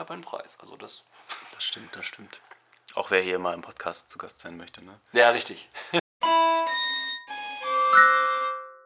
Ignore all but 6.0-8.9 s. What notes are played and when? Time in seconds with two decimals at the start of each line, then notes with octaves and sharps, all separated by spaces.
6.23 E4 B5
6.69 A#6
7.29 G#5
7.63 C5 D6
7.93 E6 F#6 A#6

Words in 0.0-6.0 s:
habe einen Preis. Also das. das stimmt, das stimmt. Auch wer hier mal im Podcast zu Gast sein möchte, ne? Ja, richtig.